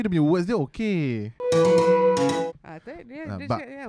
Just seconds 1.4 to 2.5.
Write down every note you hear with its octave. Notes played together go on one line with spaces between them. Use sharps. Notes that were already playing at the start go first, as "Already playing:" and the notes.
Already playing: B4
E3
F#3
F#3
C#3
E3